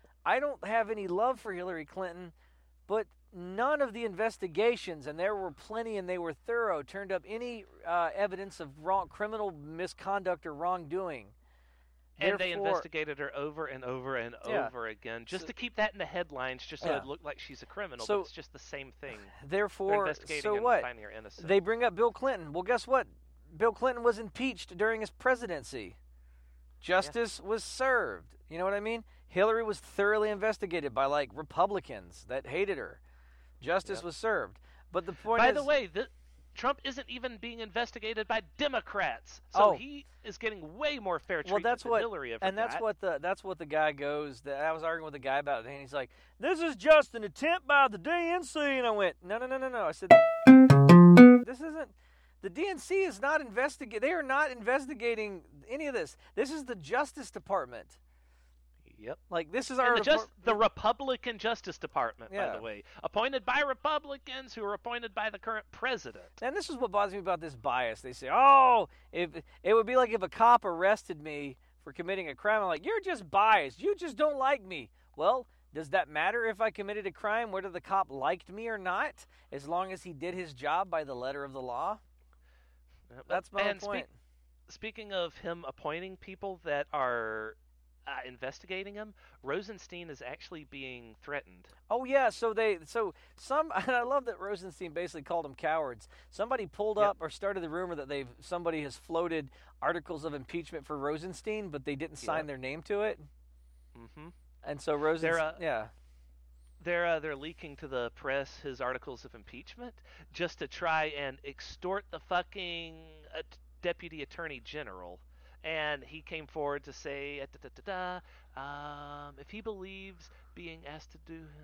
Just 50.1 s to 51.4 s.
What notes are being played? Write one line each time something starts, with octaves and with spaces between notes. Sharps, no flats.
E5
C4
C#3
F3
B3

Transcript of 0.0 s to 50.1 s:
I don't have any love for Hillary Clinton, but none of the investigations, and there were plenty and they were thorough, turned up any uh, evidence of wrong criminal misconduct or wrongdoing. And they investigated her over and over and Yeah. over again, just So- to keep that in the headlines, just so Yeah. it looked like she's a criminal. So- but it's just the same thing. Therefore, investigating so what? finding her innocent. They bring up Bill Clinton. Well, guess what? Bill Clinton was impeached during his presidency. Justice was served. You know what I mean? Hillary was thoroughly investigated by like Republicans that hated her. Justice Yep. was served. But the point By is, the way, th- Trump isn't even being investigated by Democrats, so Oh. he is getting way more fair treatment well, that's than what, Hillary and that's got. what the that's what the guy goes. That I was arguing with the guy about it, and he's like, "This is just an attempt by the DNC," and I went, "No, no, no, no, no." I said,